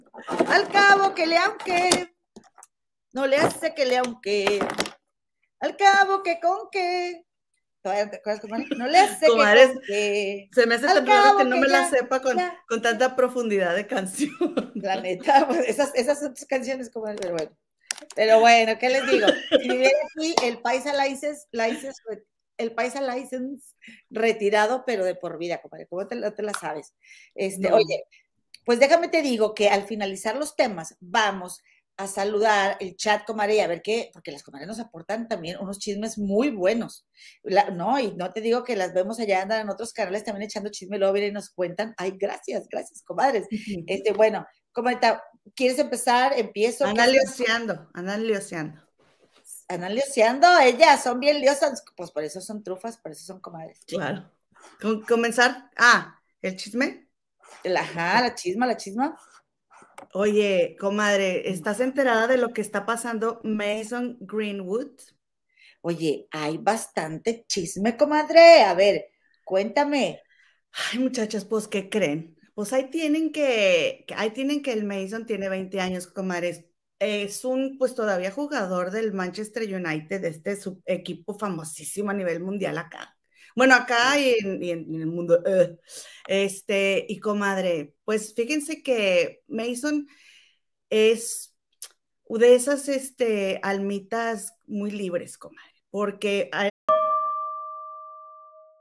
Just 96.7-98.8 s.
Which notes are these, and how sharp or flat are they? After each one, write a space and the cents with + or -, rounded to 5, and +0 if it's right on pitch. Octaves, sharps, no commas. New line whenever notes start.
D#5 +20 D6 +0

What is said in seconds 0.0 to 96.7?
Al cabo que le aunque. No le hace que le aunque. Al cabo que con que. No le hace que, Se me hace tan raro que no me la sepa con, con, tanta profundidad de canción. La neta, pues, esas, esas son tus canciones, como pero bueno. Pero bueno, ¿qué les digo? Si aquí el Paisa License, license el Paisa License retirado, pero de por vida, compadre. ¿Cómo te, te la sabes? Este, Oye, pues déjame te digo que al finalizar los temas, vamos a saludar el chat, comadre, y a ver qué, porque las comadres nos aportan también unos chismes muy buenos. no, y no te digo que las vemos allá, andan en otros canales también echando chisme, luego y nos cuentan. Ay, gracias, gracias, comadres. Este, bueno, comadre, ¿quieres empezar? Empiezo. Andan lioseando, andan lioseando. Andan lioseando, ellas son bien liosas, pues por eso son trufas, por eso son comadres. Claro. comenzar, ah, el chisme. Ajá, la chisma, la chisma. Oye, comadre, ¿estás enterada de lo que está pasando Mason Greenwood? Oye, hay bastante chisme, comadre. A ver, cuéntame. Ay, muchachas, pues, ¿qué creen? Pues ahí tienen que, ahí tienen que el Mason tiene 20 años, comadre. Es un, pues, todavía jugador del Manchester United, de este equipo famosísimo a nivel mundial acá. Bueno, acá y en, el mundo. Eh, este, y comadre, pues fíjense que Mason es de esas este, almitas muy libres, comadre, porque